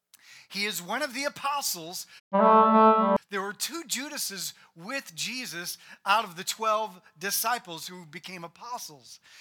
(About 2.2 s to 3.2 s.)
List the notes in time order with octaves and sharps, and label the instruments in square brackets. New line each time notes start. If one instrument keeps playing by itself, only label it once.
[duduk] G3
A3
A3
G3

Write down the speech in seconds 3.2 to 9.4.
There were two Judases with Jesus out of the 12 disciples who became apostles.